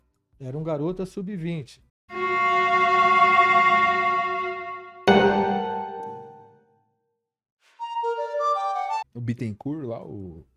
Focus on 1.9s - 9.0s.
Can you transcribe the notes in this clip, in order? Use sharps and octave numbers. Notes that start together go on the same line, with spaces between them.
F#4 F5
G2 A#4 F#5 G5 A5
A#5
A#4
D5
D6
G5
F#5
A5